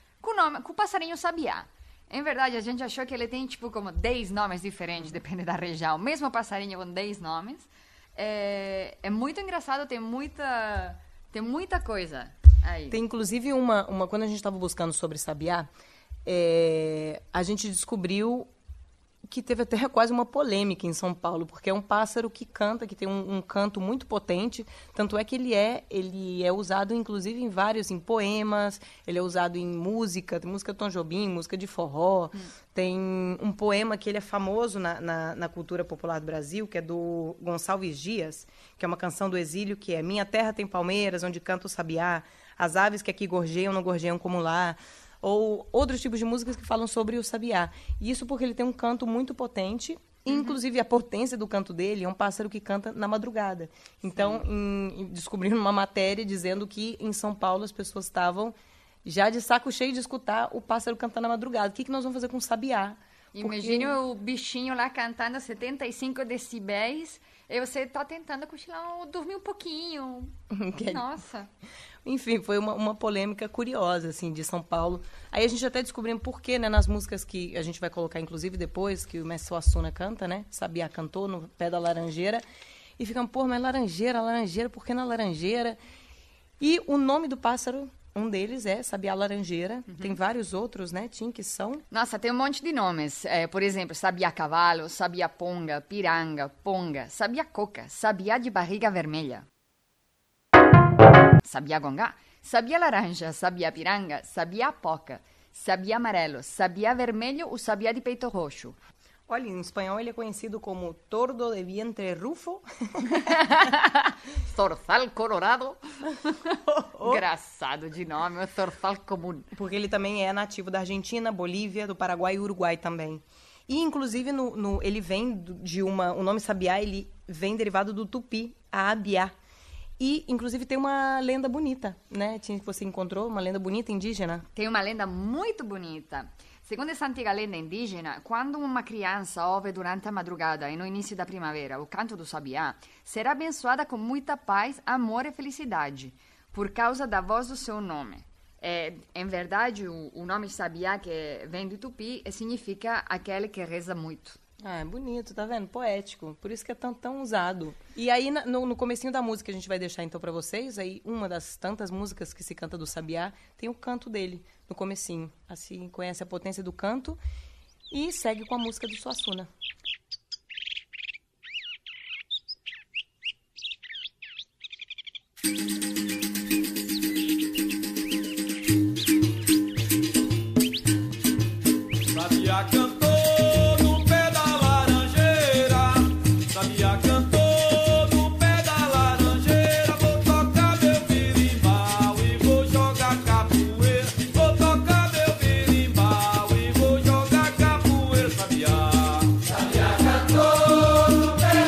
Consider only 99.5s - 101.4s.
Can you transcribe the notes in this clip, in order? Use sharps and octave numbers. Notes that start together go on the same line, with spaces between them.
C#4 D#4 F4 F#4 G#4 B4
F4
A2 C3 D#3 E3 F5 G5
C#4 F4 F#4 G#4 D#5 F#5